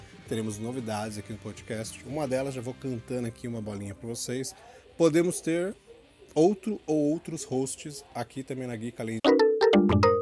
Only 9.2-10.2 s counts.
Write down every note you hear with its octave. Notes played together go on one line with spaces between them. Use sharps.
C#4 D#4 F#4 A#4 B4
A4
G4 A4 A#4
G3 G#3 D4 F4
F#2 A2 G#3 D4
A#4 C5 D#6